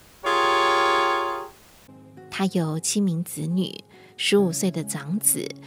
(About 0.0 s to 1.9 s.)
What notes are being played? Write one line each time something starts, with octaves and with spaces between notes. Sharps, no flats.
F4 G4 G#4 A#4 C#5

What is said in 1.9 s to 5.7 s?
他有七名子女。十五岁的长子